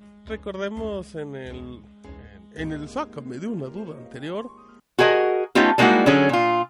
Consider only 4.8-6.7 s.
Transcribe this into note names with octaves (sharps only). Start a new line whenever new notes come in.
F#4 G#4 A#4 D#5
A3 B3 C#4 D#4 F4 G4
G3 G#3 A#3 D#4 E4 F#4
D3 F#3 C#4 G#4
A#2 F4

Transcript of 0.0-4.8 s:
recordemos en el, en el Sácame de una duda anterior,